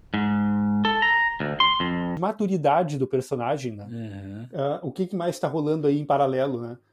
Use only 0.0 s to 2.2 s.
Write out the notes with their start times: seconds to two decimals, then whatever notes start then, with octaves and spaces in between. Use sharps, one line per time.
0.14 G#2
0.85 A4
1.02 A#5
1.40 D2
1.60 C6
1.80 F2